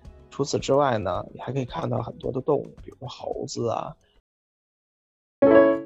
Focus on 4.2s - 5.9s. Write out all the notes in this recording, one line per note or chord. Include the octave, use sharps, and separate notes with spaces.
C#4 E4 A4 C#5